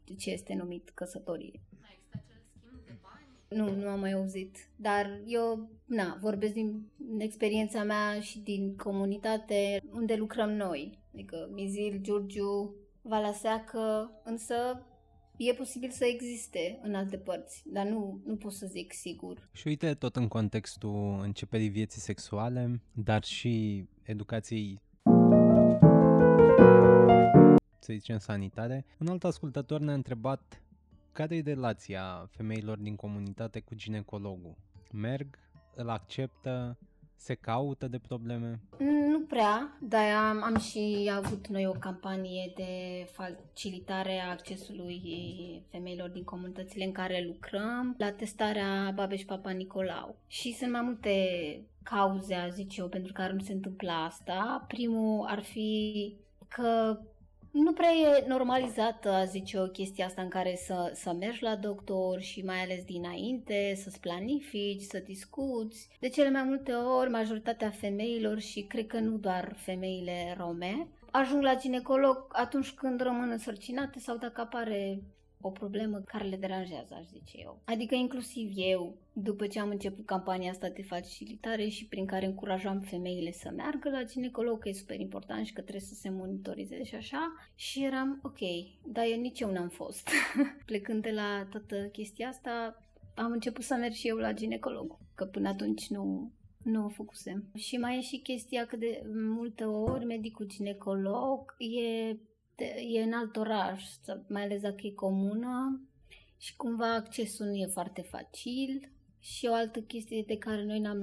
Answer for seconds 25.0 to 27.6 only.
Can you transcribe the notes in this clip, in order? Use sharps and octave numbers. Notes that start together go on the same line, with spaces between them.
A#2 F3 G#3 F5
D#5
E5
D#5
E3 A3 C4 D5
C5
B4
A#4
C5
A#2 F#3 A#3 B4
B4
F5
D3 F#3 A#3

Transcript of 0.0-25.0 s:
ce este numit căsătorie. Nu, nu am mai auzit. Dar eu, na, vorbesc din experiența mea și din comunitate unde lucrăm noi. Adică Mizil, Giurgiu, Valea Seacă, însă e posibil să existe în alte părți, dar nu, nu pot să zic sigur. Și uite, tot în contextul începerii vieții sexuale, dar și educației,